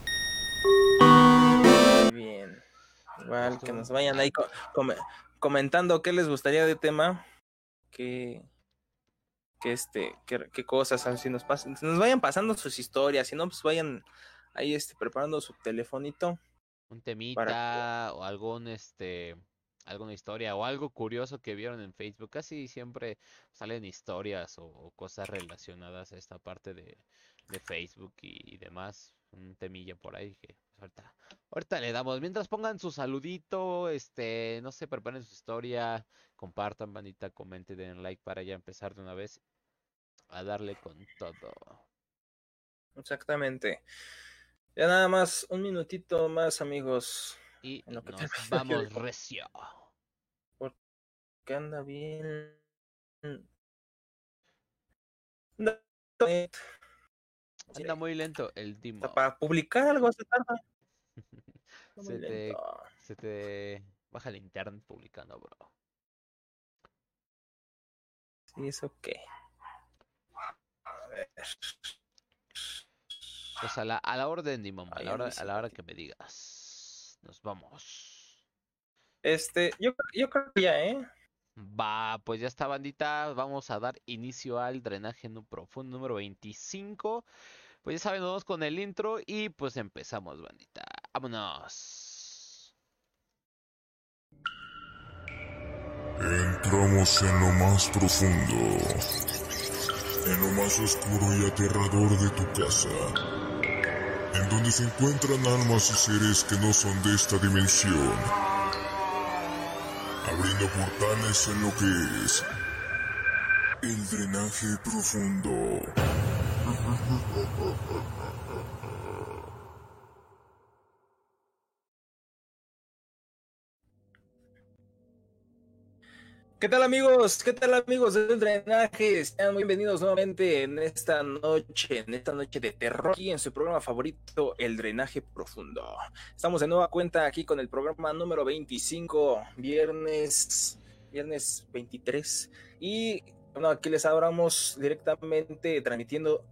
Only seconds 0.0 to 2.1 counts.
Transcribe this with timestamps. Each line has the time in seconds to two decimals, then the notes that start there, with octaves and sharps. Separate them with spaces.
0.07 A#6
0.65 G4
1.01 D#3 B3 C#6
1.64 A3 C4 F4 D5